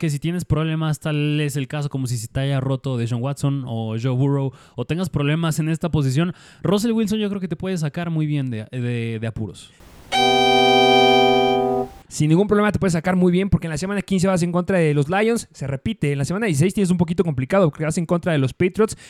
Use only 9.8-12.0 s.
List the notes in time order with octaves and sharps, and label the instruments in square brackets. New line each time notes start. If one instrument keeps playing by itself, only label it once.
[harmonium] C3 B3 [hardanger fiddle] G5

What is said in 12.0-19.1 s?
Sin ningún problema te puedes sacar muy bien porque en la semana 15 vas en contra de los Lions, se repite. En la semana 16 tienes un poquito complicado porque vas en contra de los Patriots,